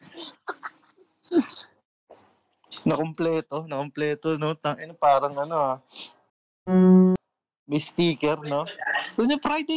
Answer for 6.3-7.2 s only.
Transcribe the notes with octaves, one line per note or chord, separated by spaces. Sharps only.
F#3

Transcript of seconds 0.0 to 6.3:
Nakompleto, nakompleto, no? Tangin, parang ano, ah.